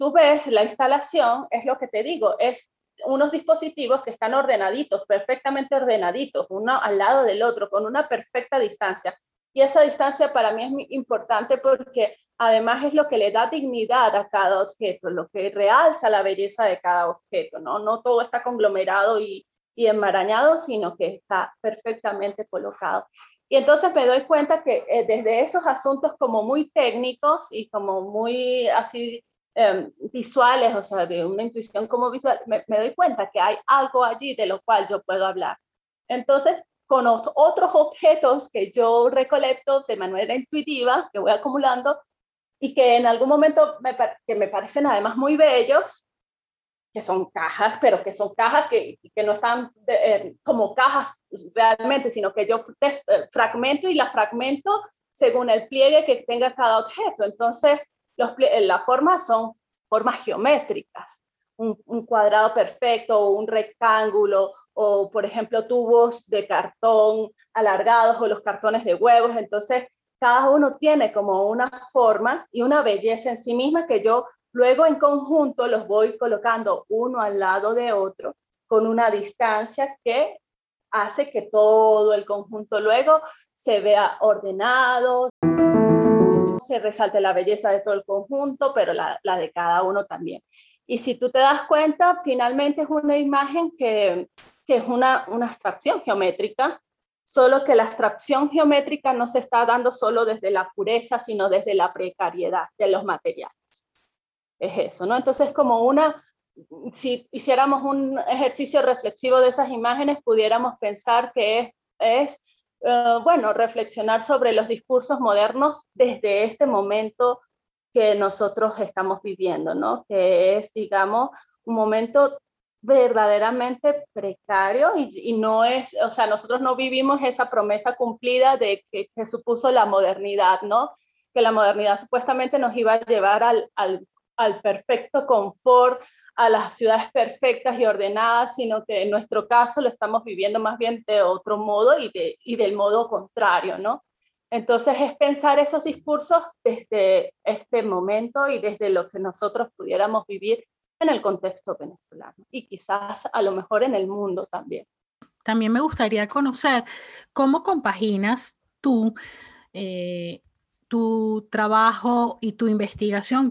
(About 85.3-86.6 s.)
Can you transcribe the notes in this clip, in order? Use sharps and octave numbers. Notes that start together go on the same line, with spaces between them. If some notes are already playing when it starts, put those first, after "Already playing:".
E3
E4
A3
E3
A3
F#3
F#3